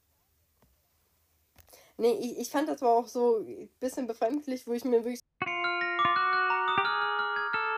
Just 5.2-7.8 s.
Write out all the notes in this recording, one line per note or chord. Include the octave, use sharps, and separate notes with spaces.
F#4
F4 C#7
F6
A#6
D6
F4
F#4 F#6
F#6
A#5
D#6
G4
G#4 F6
F6
F6
G#6
A4 F6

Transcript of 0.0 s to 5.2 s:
Nee, ich, ich fand das aber auch so ein bisschen befremdlich, wo ich mir wirklich